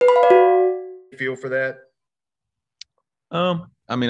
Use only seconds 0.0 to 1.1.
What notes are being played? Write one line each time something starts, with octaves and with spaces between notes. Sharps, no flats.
B4
B5
F5
D5
F#4